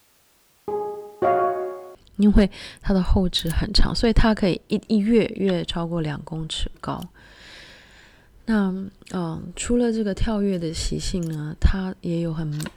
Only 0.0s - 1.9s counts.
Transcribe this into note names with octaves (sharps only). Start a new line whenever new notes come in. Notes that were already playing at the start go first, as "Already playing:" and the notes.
G#4
F#4 C#5 D#5 F5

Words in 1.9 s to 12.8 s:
因为它的后肢很长，所以它可以一一跃跃超过两公尺高。那嗯，除了这个跳跃的习性呢，它也有很